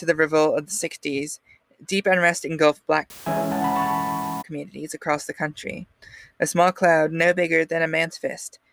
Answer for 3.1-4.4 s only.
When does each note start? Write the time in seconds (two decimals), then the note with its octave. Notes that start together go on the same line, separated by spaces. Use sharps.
3.26 E3 G#3 C#4 E5 G#5
3.52 F#5 A5
3.64 B5
3.76 A5 C#6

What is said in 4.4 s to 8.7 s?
communities across the country. A small cloud, no bigger than a man's fist,